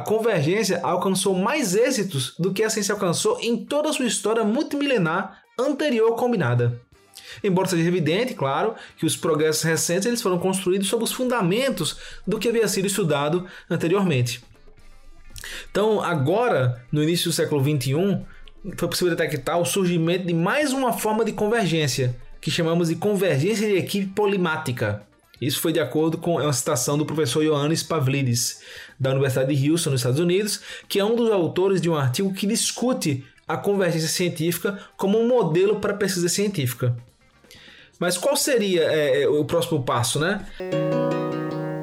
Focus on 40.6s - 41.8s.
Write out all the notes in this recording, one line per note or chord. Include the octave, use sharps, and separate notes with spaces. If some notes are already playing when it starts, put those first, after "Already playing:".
Already playing: F#3
D#3 C#5
B3
F#3 D#5
D#3
D#3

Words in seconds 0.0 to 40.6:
convergência alcançou mais êxitos do que a ciência alcançou em toda a sua história multimilenar anterior combinada. Embora seja evidente, claro, que os progressos recentes eles foram construídos sobre os fundamentos do que havia sido estudado anteriormente. Então, agora, no início do século XXI, foi possível detectar o surgimento de mais uma forma de convergência, que chamamos de convergência de equipe polimática. Isso foi de acordo com uma citação do professor Ioannis Pavlidis, da Universidade de Houston, nos Estados Unidos, que é um dos autores de um artigo que discute a convergência científica como um modelo para pesquisa científica. Mas qual seria é, é o próximo passo, né?